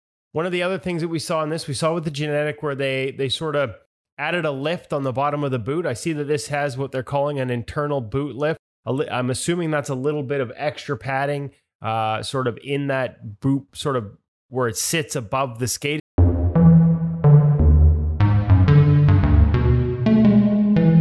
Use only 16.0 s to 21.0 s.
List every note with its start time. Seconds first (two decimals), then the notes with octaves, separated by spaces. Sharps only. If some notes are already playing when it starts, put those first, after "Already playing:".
16.18 F2
16.55 E3
17.24 D3
17.59 D#2
18.20 G#2
18.49 F#2
18.68 D3
19.08 G2
19.23 D2
19.54 B2
20.06 A3
20.25 G#3
20.76 E3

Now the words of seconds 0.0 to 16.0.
One of the other things that we saw in this, we saw with the GNETiK where they they sort of added a lift on the bottom of the boot. I see that this has what they're calling an internal boot lift. I'm assuming that's a little bit of extra padding, uh, sort of in that boot, sort of where it sits above the skate.